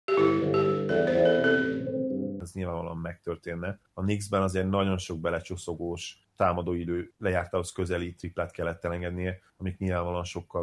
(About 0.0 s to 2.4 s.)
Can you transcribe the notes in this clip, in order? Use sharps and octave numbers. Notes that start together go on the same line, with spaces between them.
G4
G1 E4
G1
G4
G2
E2 A4
C5
E2
A4
C3
A4
A1
C4
G2